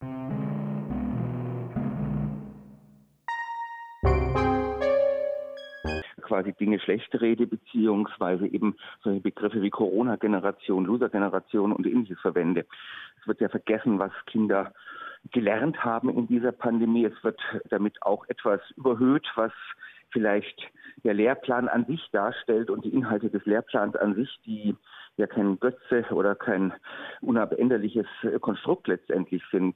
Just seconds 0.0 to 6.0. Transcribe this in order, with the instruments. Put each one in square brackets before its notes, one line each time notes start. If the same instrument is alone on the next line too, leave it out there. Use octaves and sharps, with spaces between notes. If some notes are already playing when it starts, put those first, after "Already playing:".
[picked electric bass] C3
D3 G#3
C2 G#3 B3
B2 E3 F3
C#3 G#3 A#3 B3
B1 D3 G#3
[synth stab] A#5 A#6
C#2 G2 C3 F#4 C6 D7
C4 G#4 G5 C6
C#5 D5
G#6
D#2 G6 G#6 D#7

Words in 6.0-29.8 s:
quasi Dinge schlecht rede, beziehungsweise eben solche Begriffe wie Corona-Generation, Loser-Generation und ähnliches verwende. Es wird ja vergessen, was Kinder gelernt haben in dieser Pandemie. Es wird damit auch etwas überhöht, was vielleicht der Lehrplan an sich darstellt und die Inhalte des Lehrplans an sich, die ja kein Götze oder kein unabänderliches Konstrukt letztendlich sind.